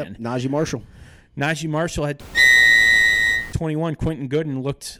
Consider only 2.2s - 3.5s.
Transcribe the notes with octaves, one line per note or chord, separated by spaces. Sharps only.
A#6 B6